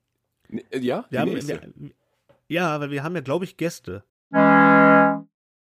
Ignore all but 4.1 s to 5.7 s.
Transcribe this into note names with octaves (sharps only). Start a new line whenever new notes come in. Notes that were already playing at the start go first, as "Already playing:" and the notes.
E3 G#3 C#4